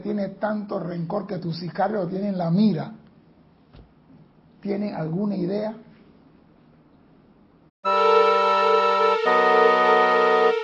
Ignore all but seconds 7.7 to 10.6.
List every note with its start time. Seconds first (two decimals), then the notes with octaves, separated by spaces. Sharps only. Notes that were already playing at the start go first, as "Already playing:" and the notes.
7.85 G3 A4 A#4 E6
9.26 F#3 B3 D#5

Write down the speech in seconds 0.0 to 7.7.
tienes tanto rencor que tu sicario lo tiene en la mira? ¿Tienen alguna idea?